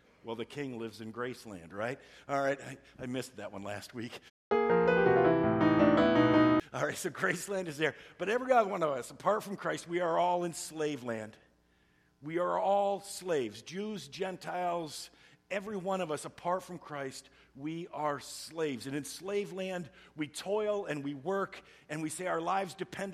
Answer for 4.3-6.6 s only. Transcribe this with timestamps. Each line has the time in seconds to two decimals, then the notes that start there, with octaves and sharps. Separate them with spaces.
4.51 A#3 G#4
4.70 F3 A#4
4.88 F3 B4
4.97 G4
5.06 C3 F#4
5.16 F4
5.24 E3 E4
5.43 A2
5.60 E3 D#4
5.79 A2 D4
5.97 B3 E4
6.15 B2 D#4
6.33 B2 D#4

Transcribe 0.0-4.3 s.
well, the king lives in Graceland, right? All right, I, I missed that one last week.